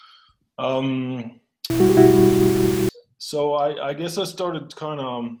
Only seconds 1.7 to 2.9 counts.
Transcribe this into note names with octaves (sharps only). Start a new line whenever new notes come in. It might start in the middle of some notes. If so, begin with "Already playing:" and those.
Already playing: B2 E4
G3 F#4
G4
B2 E4 F#4
G3